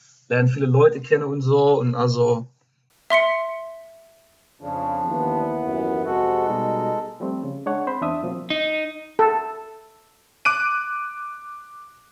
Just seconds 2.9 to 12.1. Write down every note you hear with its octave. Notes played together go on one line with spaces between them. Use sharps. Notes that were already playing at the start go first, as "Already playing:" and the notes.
E5 C6 B6 C#7
F2 C#3 F3 D4
D#2 E3 B3
F#2
F2 C3 G#3 F#4 A4
B2 G3 D#4
F3 G3 A3 C4
C#3
G#3 D4 C#5 F#5
C4 C5 B5
E2 D4 E5 D#6
B2 F3 F#3 A#3 C4
D#4
A4
D6 F#6 D7 D#7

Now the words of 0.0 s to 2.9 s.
lerne viele Leute kennen und so und also